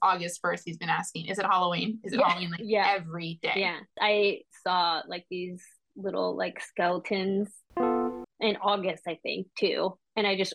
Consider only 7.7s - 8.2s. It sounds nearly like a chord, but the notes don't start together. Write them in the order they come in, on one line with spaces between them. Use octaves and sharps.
F4 B3 A4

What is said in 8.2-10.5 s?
in August, I think, too. And I just